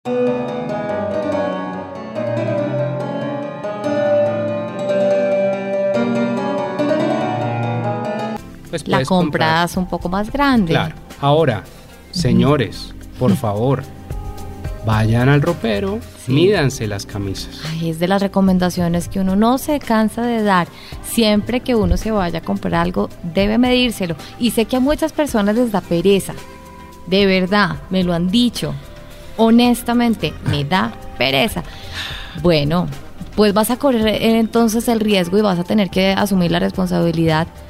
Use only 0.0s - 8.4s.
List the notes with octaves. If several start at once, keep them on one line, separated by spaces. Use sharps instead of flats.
D2 B3
D2
E3
G#3
G2
G2 D#4
D4
F#3 C#4
E2
F#2
A3
A#2 D#4
D#4
G3 E4
D#4
C3 D4
F3
A3 C#4
D3
F3
G#3
A2 D4
A2
F3
F3
G3
C4
G3 C4
B3
G3
G3
G3
G3
G3 A#3
G3 A#3
D2 C#4
F#3
A3 D4
D#4
D3 E4
F#4
A#2
A#2
E3
G#3
A3
G#4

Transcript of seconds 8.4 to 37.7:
pues La comprar. compras un poco más grande. Claro. Ahora, señores, por favor, vayan al ropero, Sí. mídanse las camisas. Ay, es de las recomendaciones que uno no se cansa de dar. Siempre que uno se vaya a comprar algo, debe medírselo. Y sé que a muchas personas les da pereza. De verdad, me lo han dicho. Honestamente, me da pereza. Bueno, pues vas a correr entonces el riesgo y vas a tener que asumir la responsabilidad